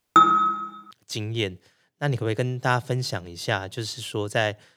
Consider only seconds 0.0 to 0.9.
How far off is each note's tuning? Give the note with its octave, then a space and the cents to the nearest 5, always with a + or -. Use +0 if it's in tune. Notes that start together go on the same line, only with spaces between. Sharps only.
D#6 +45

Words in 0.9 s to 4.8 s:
经验。那你可不可以跟大家分享一下，就是说在